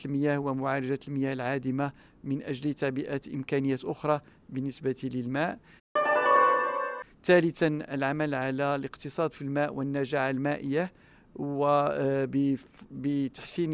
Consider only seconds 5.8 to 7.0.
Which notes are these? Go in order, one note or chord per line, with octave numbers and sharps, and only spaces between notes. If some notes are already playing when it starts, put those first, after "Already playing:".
D5
A5
B4
C#5
C5